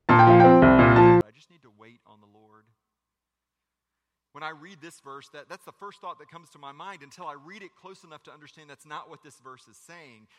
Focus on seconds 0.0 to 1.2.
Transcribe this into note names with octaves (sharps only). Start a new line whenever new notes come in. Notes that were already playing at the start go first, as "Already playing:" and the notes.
A#2 A5
G5
F3 F5
C4 G5
C2
A#2
F3 A5